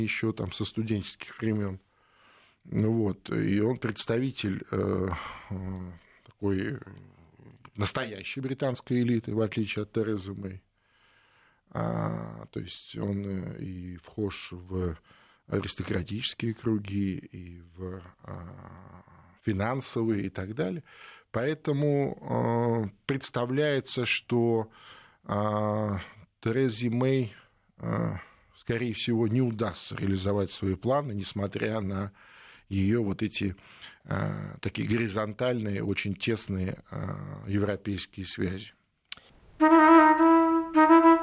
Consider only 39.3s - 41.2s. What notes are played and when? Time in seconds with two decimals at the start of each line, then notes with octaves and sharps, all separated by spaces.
39.60 D#4
39.70 E4
39.79 D#4
39.88 E4
39.98 D#4
40.18 E4
40.75 D#4
40.88 E4
41.02 E4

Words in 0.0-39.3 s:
еще там со студенческих времен. Вот, и он представитель э, э, такой настоящей британской элиты, в отличие от Терезы Мэй. то есть он и вхож в аристократические круги, и в финансовые и так далее. Поэтому представляется, что Терезе Мэй, скорее всего, не удастся реализовать свои планы, несмотря на ее вот эти такие горизонтальные, очень тесные европейские связи.